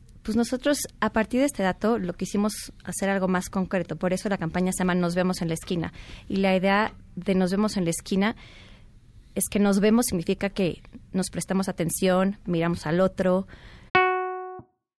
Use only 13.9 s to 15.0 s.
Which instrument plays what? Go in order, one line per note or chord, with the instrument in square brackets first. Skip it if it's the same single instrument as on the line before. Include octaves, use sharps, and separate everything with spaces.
[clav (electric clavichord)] F#4